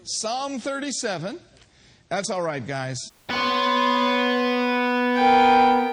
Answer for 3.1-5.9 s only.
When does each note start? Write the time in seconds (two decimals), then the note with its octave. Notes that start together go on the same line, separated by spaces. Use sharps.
3.31 B3 C#5 C6
5.15 A#4 G5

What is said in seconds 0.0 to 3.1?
Psalm 37. That's all right, guys.